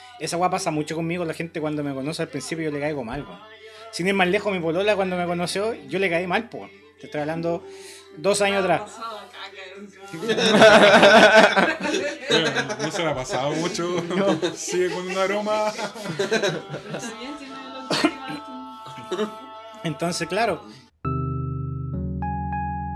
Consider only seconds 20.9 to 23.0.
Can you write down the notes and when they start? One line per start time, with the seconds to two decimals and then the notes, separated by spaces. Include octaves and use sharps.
21.05 E2 C3 D#3 E6
21.93 D#2 C#3 F#3 C#4
22.22 G#5
22.53 G#5